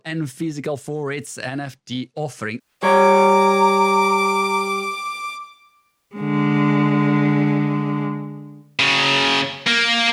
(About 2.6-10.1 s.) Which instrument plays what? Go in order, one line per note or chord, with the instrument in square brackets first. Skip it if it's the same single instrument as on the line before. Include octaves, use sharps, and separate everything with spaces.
[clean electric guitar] G3 C#5 [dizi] A#5 [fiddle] D6
[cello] D3 G#3
[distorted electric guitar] C#3 F#3
A#3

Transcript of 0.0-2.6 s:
and physical for its NFT offering.